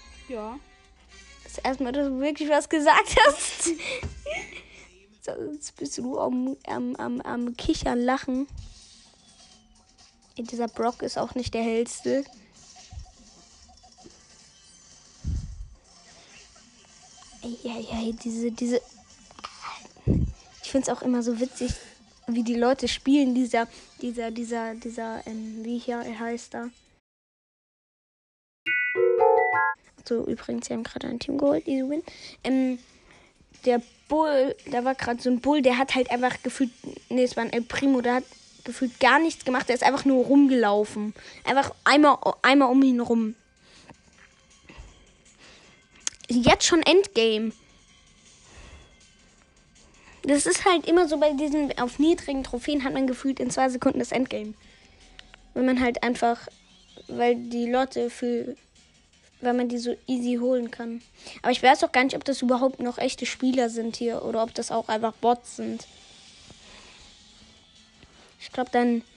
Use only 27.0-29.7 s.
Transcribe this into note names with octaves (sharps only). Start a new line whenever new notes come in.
F#6 B6 C#7 D#7 F7
F#4 A#4 B4
A4 A#4 C5 F#5 G#5 A5
F#5 B6
A5 C6 F6 G#6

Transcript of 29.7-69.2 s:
So, übrigens, sie haben gerade ein Team geholt, die Win. Ähm, der Bull, da war gerade so ein Bull, der hat halt einfach gefühlt, nee, es war ein El Primo, der hat gefühlt gar nichts gemacht, der ist einfach nur rumgelaufen. Einfach einmal, einmal um ihn rum. Jetzt schon Endgame. Das ist halt immer so bei diesen, auf niedrigen Trophäen hat man gefühlt in zwei Sekunden das Endgame. Wenn man halt einfach, weil die Leute für, weil man die so easy holen kann. Aber ich weiß auch gar nicht, ob das überhaupt noch echte Spieler sind hier oder ob das auch einfach Bots sind. Ich glaube, dein,